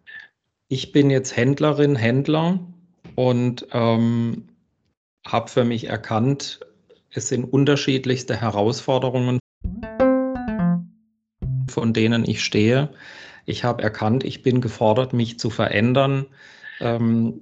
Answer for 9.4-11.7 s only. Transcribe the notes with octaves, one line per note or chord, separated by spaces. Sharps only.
F3
B3
A3
C4
B3
A3
F3
C3